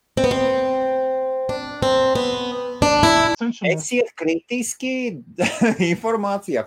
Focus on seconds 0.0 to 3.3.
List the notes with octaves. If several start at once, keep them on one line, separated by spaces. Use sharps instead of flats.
C4
B3
C4
D4
C4
B3
D4
E4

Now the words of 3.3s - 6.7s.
cenšamies. Esiet kritiski informācijā,